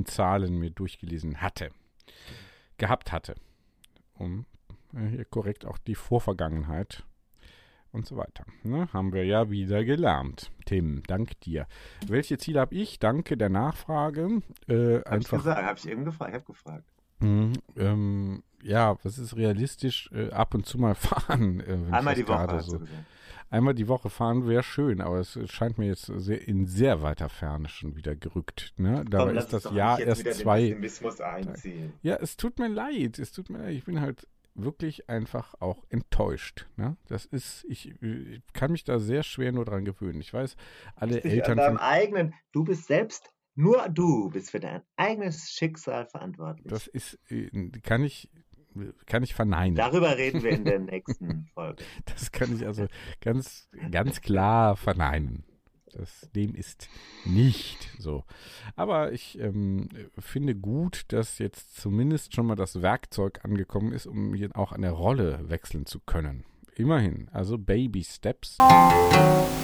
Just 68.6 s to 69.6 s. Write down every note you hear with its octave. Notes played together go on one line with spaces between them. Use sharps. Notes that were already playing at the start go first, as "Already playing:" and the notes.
Already playing: C4
F3
F2
D#3 F#3